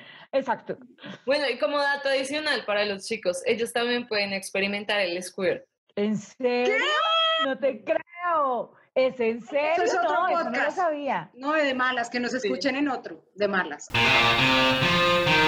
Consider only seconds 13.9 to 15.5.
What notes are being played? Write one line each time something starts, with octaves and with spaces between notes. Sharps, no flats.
A#2
C3
A#2
C3
F3
D#3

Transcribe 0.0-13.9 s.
Exacto. Bueno, y como dato adicional para los chicos, ellos también pueden experimentar el squirt. ¿En serio? No te creo. ¿Es en serio? es otro no, podcast. no lo sabía. No, de malas, que nos escuchen en otro, de malas.